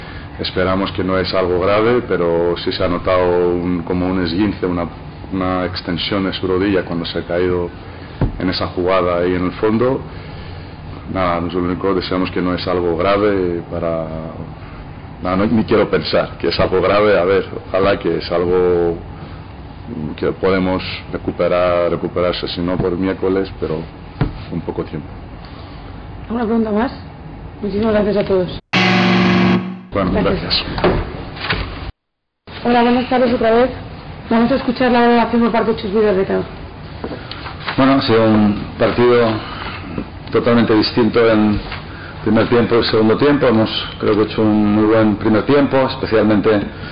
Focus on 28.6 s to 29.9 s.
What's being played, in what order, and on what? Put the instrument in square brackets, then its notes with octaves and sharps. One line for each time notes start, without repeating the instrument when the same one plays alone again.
[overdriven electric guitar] A#2 F#3